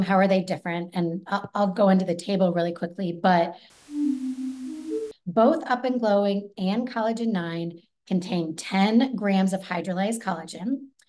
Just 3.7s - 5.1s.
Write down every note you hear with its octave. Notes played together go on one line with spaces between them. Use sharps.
D4
C4
C4
C4
D#4
A4